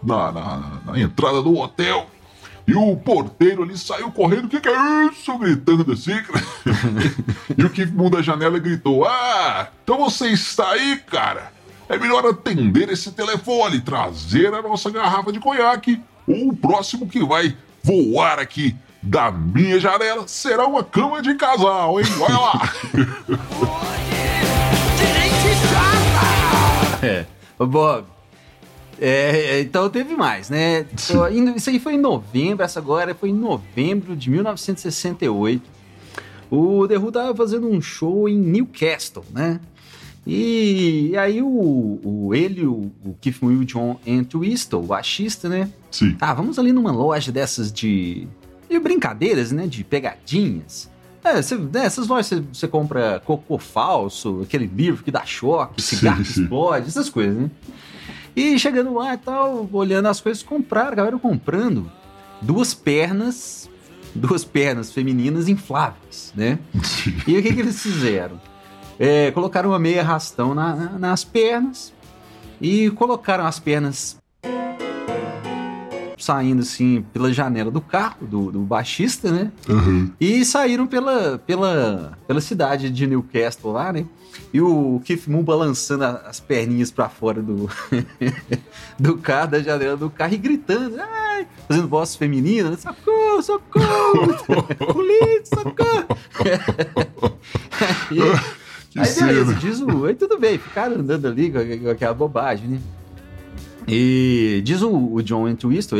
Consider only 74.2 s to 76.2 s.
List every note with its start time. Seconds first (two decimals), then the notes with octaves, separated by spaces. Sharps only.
74.43 F3 B3 F4
74.79 C#4 E4 G#4 B4 C5
75.08 A2 D#3 E3 G3 A#3 F4
75.44 F#3 B3 G4 G#4
75.91 F3 C#5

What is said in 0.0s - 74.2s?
na, na, na, entrada do hotel. E o porteiro ali saiu correndo, o que, que é isso? Gritando assim. e o que mundo da janela gritou: Ah, então você está aí, cara? É melhor atender esse telefone, trazer a nossa garrafa de conhaque, ou o próximo que vai voar aqui da minha janela será uma cama de casal, hein? Olha lá! É. Bob, é, então teve mais, né? Isso aí foi em novembro, essa agora foi em novembro de 1968. O The Who tava fazendo um show em Newcastle, né? E, e aí o, o, ele, o, o Keith o John Entwistle, o baixista, né? Sim. Ah, vamos ali numa loja dessas de, de brincadeiras, né? De pegadinhas. É, você, né, essas lojas você, compra cocô falso, aquele livro que dá choque, cigarro que explode, essas coisas, né? E chegando lá e tal, olhando as coisas, compraram, a galera comprando duas pernas, duas pernas femininas infláveis, né? E o que, que eles fizeram? É, colocaram uma meia arrastão na- na- nas pernas e colocaram as pernas